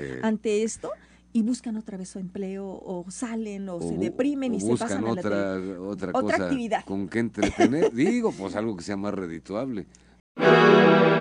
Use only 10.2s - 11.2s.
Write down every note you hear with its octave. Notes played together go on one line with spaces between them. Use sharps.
E3 G3 A#3 F#4 G#4